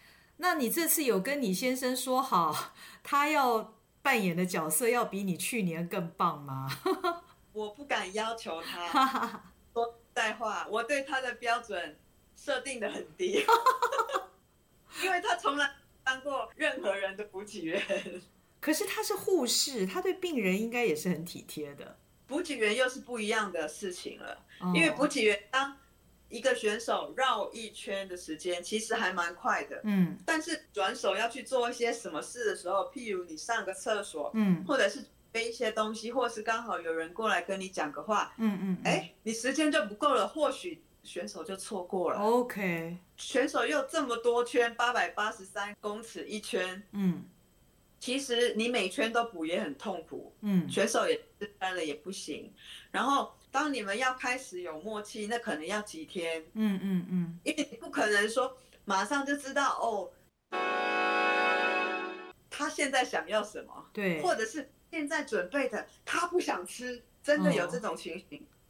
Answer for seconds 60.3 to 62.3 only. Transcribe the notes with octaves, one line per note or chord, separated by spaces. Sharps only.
G3 A3 B3 C#4 E4 F#4